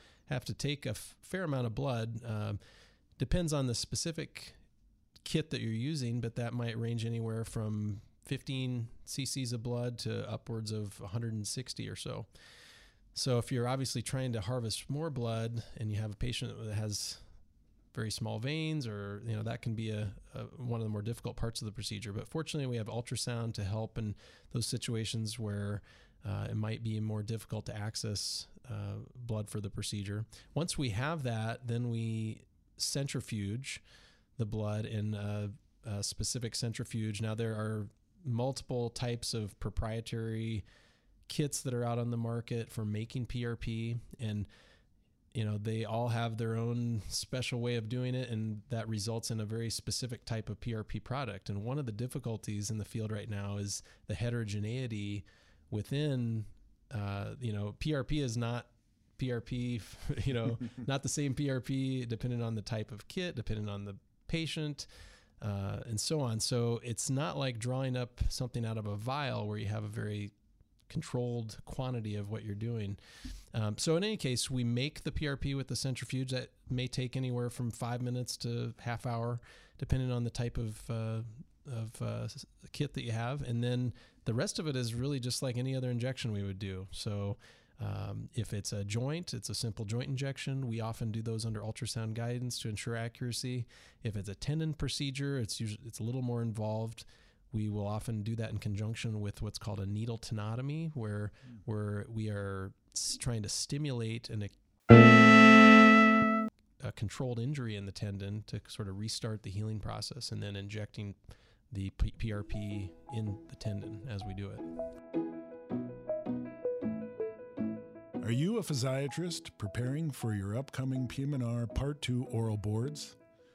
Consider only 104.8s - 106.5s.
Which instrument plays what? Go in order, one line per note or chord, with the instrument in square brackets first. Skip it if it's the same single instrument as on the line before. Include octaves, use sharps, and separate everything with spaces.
[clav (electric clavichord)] A#2 [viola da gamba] A3 C4 [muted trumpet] E5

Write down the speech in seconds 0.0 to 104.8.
have to take a f- fair amount of blood. Um, depends on the specific kit that you're using, but that might range anywhere from 15 cc's of blood to upwards of 160 or so. So if you're obviously trying to harvest more blood and you have a patient that has very small veins or you know that can be a, a, one of the more difficult parts of the procedure but fortunately we have ultrasound to help in those situations where uh, it might be more difficult to access uh, blood for the procedure once we have that then we centrifuge the blood in a, a specific centrifuge. Now there are multiple types of proprietary kits that are out on the market for making PRP and you know they all have their own special way of doing it and that results in a very specific type of PRP product. And one of the difficulties in the field right now is the heterogeneity within uh, you know PRP is not PRP you know not the same PRP depending on the type of kit depending on the patient uh, and so on. So it's not like drawing up something out of a vial where you have a very controlled quantity of what you're doing. Um, so in any case, we make the PRP with the centrifuge that may take anywhere from five minutes to half hour, depending on the type of uh, of uh, kit that you have, and then the rest of it is really just like any other injection we would do. So. Um, if it's a joint, it's a simple joint injection. We often do those under ultrasound guidance to ensure accuracy. If it's a tendon procedure, it's usually it's a little more involved. We will often do that in conjunction with what's called a needle tenotomy, where mm. where we are trying to stimulate an,